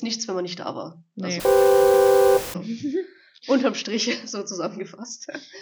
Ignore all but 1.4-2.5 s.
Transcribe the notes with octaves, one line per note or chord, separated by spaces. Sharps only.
G4 B4 C5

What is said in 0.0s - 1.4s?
nichts, wenn man nicht da war. Nee.